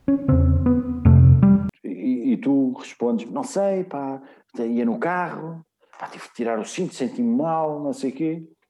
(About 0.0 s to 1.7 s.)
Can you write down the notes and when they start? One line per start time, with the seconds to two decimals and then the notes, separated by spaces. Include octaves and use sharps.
0.08 C#4
0.28 E2 C#3 C4
0.66 B3
1.05 F2 C3 A3
1.43 G3